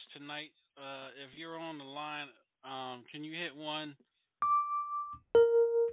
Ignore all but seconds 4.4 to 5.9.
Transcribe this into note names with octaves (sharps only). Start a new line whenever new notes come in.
D6
A#4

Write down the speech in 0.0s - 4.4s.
tonight. Uh, if you're on the line, um, can you hit one